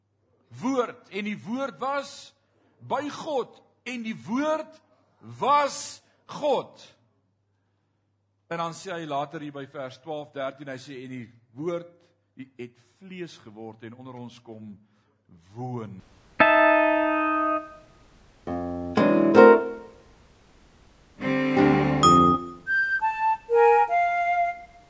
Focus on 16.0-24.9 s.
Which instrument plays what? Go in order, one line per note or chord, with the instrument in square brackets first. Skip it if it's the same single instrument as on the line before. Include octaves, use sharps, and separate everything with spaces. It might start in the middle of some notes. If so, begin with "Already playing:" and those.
[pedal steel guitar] D#4 E5 A5
[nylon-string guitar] F2
[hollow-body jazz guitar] C3 G#3 C#4 [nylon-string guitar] E3 F#3 D4
[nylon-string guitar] A3 D4 [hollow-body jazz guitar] C4 F#4 C5 [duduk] A#4
[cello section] D3 G3 C4
[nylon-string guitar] D2 D4 G4
[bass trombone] F2 [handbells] D#6
[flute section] G6
A5
A#4 G#5
F5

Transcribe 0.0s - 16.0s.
woord en die woord was by God en die woord was God. En dan sê hy later hier by vers 12 13 hy sê en die woord het vlees geword en onder ons kom woon.